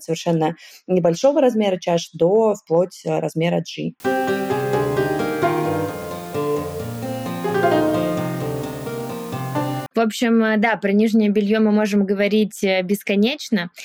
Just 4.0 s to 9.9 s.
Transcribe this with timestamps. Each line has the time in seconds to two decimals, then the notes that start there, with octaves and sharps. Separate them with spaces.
4.04 C4 G4
4.27 G3 G4
4.50 C3 G#4
4.73 D2 G#4
4.96 D#4 G4
5.19 A#3
5.42 D#3 F4
5.65 G2
5.88 F2
6.11 F3
6.34 D3
6.56 F2
6.80 A#2
7.02 C4
7.26 F3
7.44 G#4
7.48 A#2
7.54 G4
7.63 F4
7.71 D2 D#4
7.94 F3
8.17 C3
8.40 D2
8.63 C3
8.86 A#3
9.09 F3
9.32 C3
9.55 C4 D4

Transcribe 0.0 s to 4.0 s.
совершенно небольшого размера чаш до вплоть э, размера G.